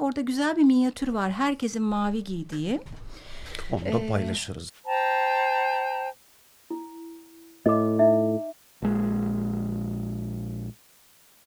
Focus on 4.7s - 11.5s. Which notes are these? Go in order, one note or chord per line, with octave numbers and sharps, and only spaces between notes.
C5 G5 A5 A#5
E4
A2 D#5 D6
D#4 E5
A#1 G#3